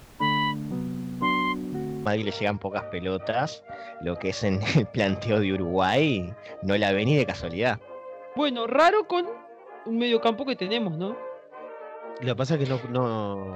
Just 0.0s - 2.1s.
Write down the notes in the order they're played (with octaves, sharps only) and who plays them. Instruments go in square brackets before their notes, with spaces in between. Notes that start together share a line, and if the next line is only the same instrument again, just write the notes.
[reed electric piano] D3 A3 D4 [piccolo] B5
[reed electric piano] C3 F#3 B3
[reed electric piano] F#3 B3 D4 F#4 [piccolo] C6
[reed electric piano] D3 A3 C4 F#4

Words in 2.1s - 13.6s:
Madrid le llegan pocas pelotas, lo que es en el planteo de Uruguay no la ve ni de casualidad. Bueno, raro con un mediocampo que tenemos, ¿no? Lo que pasa es que no. no...